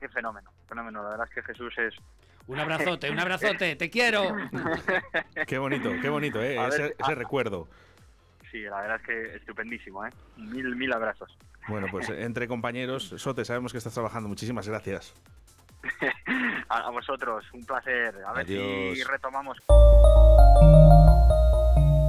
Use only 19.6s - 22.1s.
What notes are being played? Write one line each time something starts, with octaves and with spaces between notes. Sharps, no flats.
A1 D5
A1
D#5
A1
G1 F5
D5
D#3
D#5
G1
F5
A#1 F5
A#1 D#5
A#1 D#5
D3 D#5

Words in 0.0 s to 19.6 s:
que fenómeno. Fenómeno. La verdad es que Jesús es. Un abrazote, un abrazote, te quiero. Qué bonito, qué bonito, ¿eh? Ver, ese, ese recuerdo. Sí, la verdad es que estupendísimo, ¿eh? Mil, mil abrazos. Bueno, pues eh, entre compañeros, Sote, sabemos que estás trabajando. Muchísimas gracias. A, vosotros, un placer. A ver si Adiós. retomamos